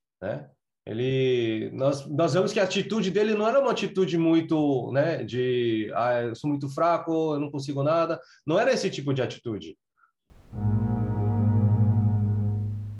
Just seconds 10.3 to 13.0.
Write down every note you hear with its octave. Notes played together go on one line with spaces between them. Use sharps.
A#1 G#2